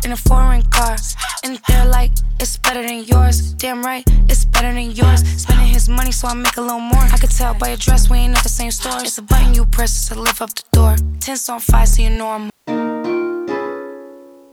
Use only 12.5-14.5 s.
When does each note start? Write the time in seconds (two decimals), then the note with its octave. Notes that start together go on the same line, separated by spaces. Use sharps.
12.67 A#3 D#4 A#4 F5
13.04 F4 G5 C#6
13.48 C#4 G#4 A4 B4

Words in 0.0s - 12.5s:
in a foreign car. And they're like, it's better than yours. Damn right, it's better than yours. Spending his money so I make a little more. I could tell by your dress, we ain't at the same store. It's a button you press to lift up the door. Tense on fire, so you know I'm